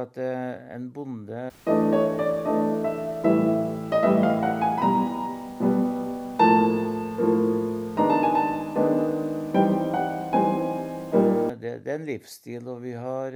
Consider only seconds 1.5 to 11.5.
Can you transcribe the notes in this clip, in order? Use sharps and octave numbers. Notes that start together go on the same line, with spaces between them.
E3 A3 D4 D#5
C#5
D5
E3 A3 D4 D#5
E5
A2 E3 G3 E5
D#5
A2 E3 G3 E5
F5
F#5
G#5
B5
B2 G3 B3 A#5
B2 G3 B3
A2 F3 A#3 A5
A2 F3 A#3
D#3 G#3 B3 D4 A#5
A5
G#5
A5
D#3 G#3 B3 D4
E3 G3 C4 D#4 G5
F#5
E3 G3 C4 D#4 G#5
A#2 G3 A#3 D#4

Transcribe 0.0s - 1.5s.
at eh, en bonde,